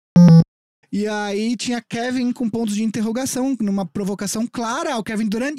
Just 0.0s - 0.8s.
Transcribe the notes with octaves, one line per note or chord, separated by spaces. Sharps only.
F3
E3